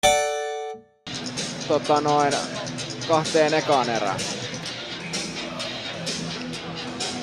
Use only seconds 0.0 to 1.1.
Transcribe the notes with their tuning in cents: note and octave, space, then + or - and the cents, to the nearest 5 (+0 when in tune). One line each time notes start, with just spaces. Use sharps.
A4 +0 D5 +0 F#5 +15